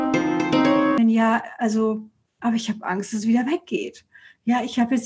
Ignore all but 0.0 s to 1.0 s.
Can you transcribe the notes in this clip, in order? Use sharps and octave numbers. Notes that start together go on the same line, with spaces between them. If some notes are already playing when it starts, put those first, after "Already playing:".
Already playing: C4 D#4
F3 C5
C5
C4 D#4
C#5